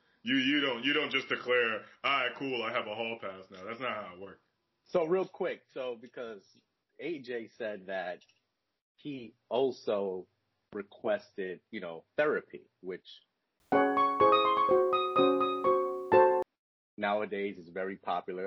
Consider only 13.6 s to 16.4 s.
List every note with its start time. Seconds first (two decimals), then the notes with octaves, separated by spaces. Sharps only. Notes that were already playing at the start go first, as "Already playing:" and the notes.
13.72 C#4 G#4 C#5 F#5
13.97 C#6
14.20 E4 G#4 C5 C#6
14.32 D#6
14.45 C6
14.57 C#6
14.69 F#4 C5
14.93 D#6
15.16 C#4 F#4 C5 D#6
15.41 D#6
15.64 F#4 C5 C#6
16.12 F#4 A4 C5 A5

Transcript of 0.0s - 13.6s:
You you don't you don't just declare, all right, cool, I have a hall pass now. That's not how it works. So real quick, so because AJ said that he also requested, you know, therapy, which